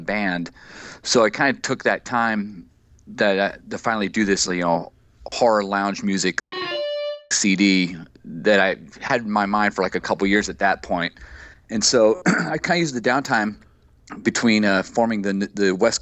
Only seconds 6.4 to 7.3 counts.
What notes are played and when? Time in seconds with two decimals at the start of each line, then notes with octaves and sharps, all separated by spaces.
6.53 F#4
6.62 F4
6.71 D5